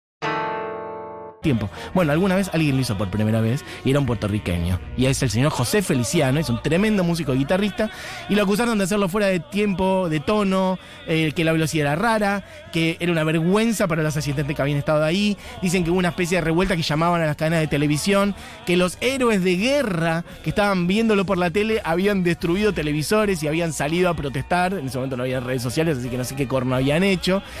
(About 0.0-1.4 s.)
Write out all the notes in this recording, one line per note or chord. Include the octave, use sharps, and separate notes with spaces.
F2 A2 D#3 A3 D4 D#5